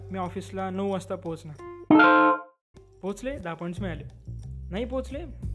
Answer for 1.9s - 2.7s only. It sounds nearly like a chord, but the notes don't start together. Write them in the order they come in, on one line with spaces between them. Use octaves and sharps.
D#4 A4 F5 C5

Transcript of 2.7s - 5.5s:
पोचले दहा पॉईंट्स मिळाले. नाही पोचले